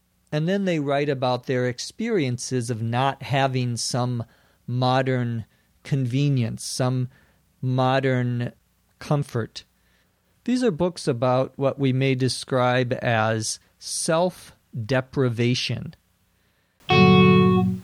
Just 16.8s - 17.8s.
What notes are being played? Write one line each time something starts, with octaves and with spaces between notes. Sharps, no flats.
G2 A#2 D3 F#3 F#4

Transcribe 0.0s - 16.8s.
And then they write about their experiences of not having some modern convenience, some modern comfort. These are books about what we may describe as self deprivation.